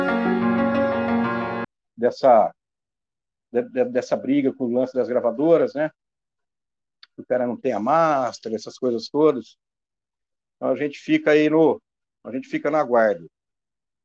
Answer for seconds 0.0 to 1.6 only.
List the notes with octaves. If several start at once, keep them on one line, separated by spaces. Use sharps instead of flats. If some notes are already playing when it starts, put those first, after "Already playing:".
Already playing: F#3 C#4 F6
A#3
F#3
A#2
C#4
C#4
A#3
A#3
A#2
A#3